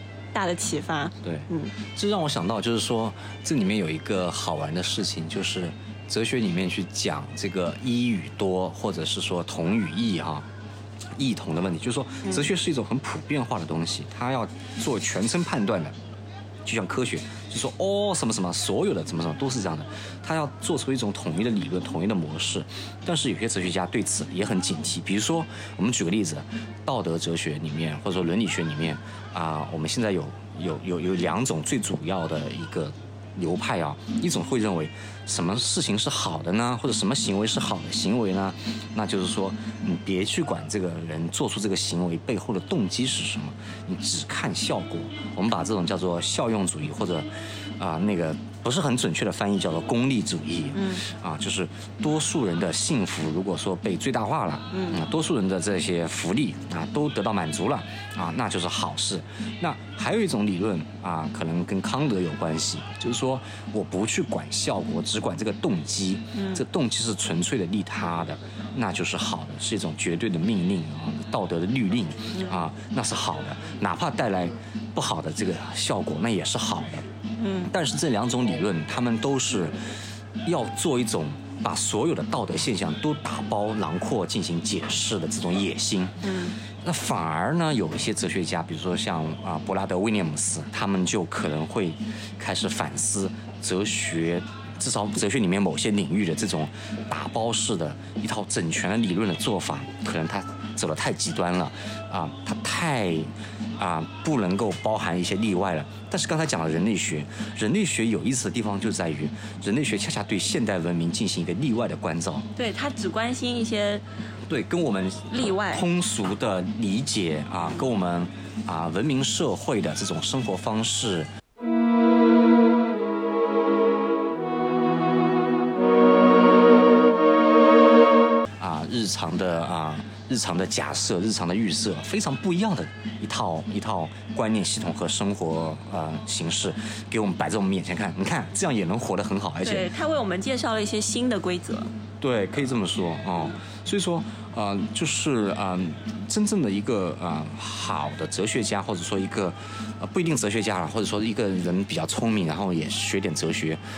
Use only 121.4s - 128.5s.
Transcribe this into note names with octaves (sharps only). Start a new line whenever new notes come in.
A#3 E4 B4
G#3 C#4 E4 A#4
E3 B3 F#4
F#3 B3 D#4 A#4 C#5
A#3 D#4 A#4 C#5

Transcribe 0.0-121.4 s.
大的启发。对，嗯，这让我想到，就是说这里面有一个好玩的事情，就是哲学里面去讲这个一与多，或者是说同与异哈、异同的问题，就是说哲学是一种很普遍化的东西，它要做全称判断的，就像科学，就说哦什么什么，所有的怎么怎么都是这样的，他要做出一种统一的理论、统一的模式。但是有些哲学家对此也很警惕，比如说我们举个例子，道德哲学里面或者说伦理学里面啊、我们现在有有有有两种最主要的一个流派啊，一种会认为什么事情是好的呢，或者什么行为是好的行为呢？那就是说，你别去管这个人做出这个行为背后的动机是什么，你只看效果。我们把这种叫做效用主义，或者啊、那个不是很准确的翻译叫做功利主义。嗯，啊，就是多数人的幸福如果说被最大化了，嗯啊，多数人的这些福利啊都得到满足了啊，那就是好事。那还有一种理论啊，可能跟康德有关系，就是说我不去管效果，只管这个动机，嗯这动机是纯粹的利他的，那就是好的，是一种绝对的命令啊，道德的律令啊，那是好的，哪怕带来不好的这个效果，那也是好的。嗯，但是这两种理论，他们都是要做一种把所有的道德现象都打包囊括进行解释的这种野心。嗯，那反而呢，有一些哲学家，比如说像啊柏拉德、威廉姆斯，他们就可能会开始反思哲学。至少哲学里面某些领域的这种打包式的一套整全的理论的做法，可能他走得太极端了，啊，他太啊不能够包含一些例外了。但是刚才讲了人类学，人类学有意思的地方就在于，人类学恰恰对现代文明进行一个例外的关照。对他只关心一些对，跟我们例外通俗的理解啊，跟我们啊文明社会的这种生活方式